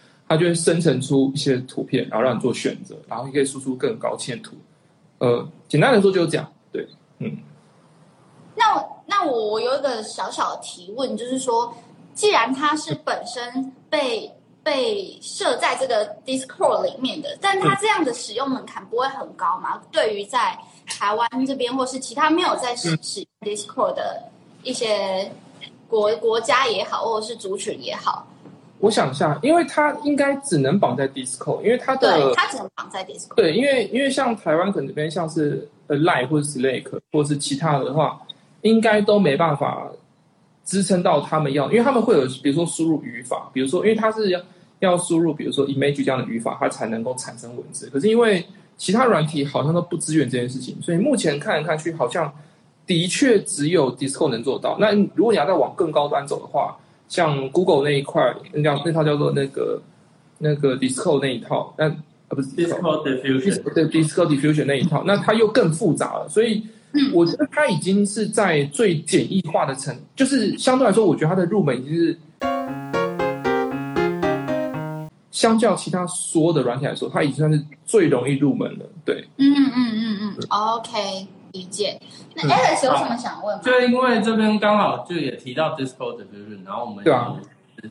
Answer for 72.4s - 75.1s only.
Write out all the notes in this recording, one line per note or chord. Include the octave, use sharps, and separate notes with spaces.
C4 C#5 F5
C#3
F3 A#4 C#5
C#3 G#4 C5
C4 G4 A#4
C#3
F3 F4 G#4
C#3 D#4 G4
C4 D#4
D#3